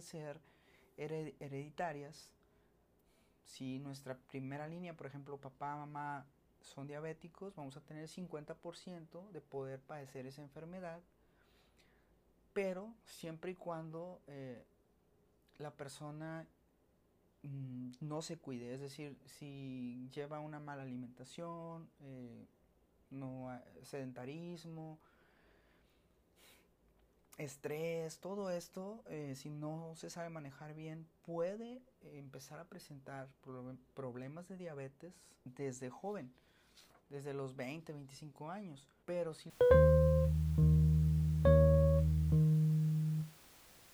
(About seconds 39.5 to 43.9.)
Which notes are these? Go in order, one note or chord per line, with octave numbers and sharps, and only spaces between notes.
B4
D#2 D#3 C5
D#2 D#3
D#2 D#3 C#5
D#3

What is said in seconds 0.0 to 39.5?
ser hereditarias. Si nuestra primera línea, por ejemplo, papá, mamá son diabéticos, vamos a tener 50% de poder padecer esa enfermedad, pero siempre y cuando eh, la persona mm, no se cuide, es decir, si lleva una mala alimentación, eh, no sedentarismo, estrés, todo esto, eh, si no se sabe manejar bien, puede empezar a presentar problemas de diabetes desde joven desde los 20, 25 años. Pero si